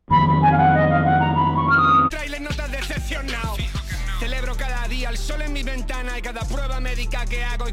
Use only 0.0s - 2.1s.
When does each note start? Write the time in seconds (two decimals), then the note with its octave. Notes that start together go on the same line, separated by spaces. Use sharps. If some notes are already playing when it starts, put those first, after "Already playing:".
0.10 F2 D#3 F#3 A#3 B5
0.42 G#5
0.52 F5
0.58 F#5
0.74 D#5
0.89 F5
1.05 F#5
1.20 A#5
1.36 B5
1.57 C#6
1.70 F6
1.77 D#6